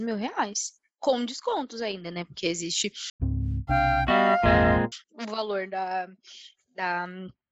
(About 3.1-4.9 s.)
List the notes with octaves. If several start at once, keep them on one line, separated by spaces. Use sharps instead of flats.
C#2 G#2 C4
B1 C3 D4 F5 G5
G3 B3 F#4 D#5 F5
G#1 E2 A#2 G#3 C4 D#5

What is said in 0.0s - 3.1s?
mil reais. Com descontos ainda, né? Porque existe